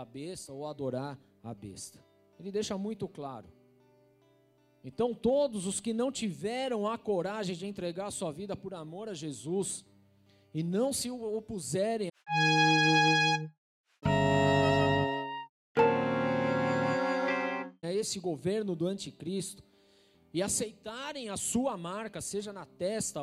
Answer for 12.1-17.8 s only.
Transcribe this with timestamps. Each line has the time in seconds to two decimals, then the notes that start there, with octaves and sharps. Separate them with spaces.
12.29 D#3 G#5
14.05 G1 C#3 E5 A#5
15.77 D#2 A#2 F#3 C4 C#4 A#4 A5
17.28 G4 C5